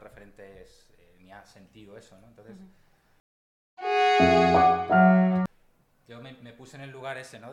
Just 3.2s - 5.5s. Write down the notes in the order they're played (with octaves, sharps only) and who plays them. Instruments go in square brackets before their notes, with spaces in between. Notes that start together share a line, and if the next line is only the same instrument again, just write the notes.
[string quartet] F#4 G#4
[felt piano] F2 E5
F#5 D6
[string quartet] F#3 [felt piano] E5 F#5 F6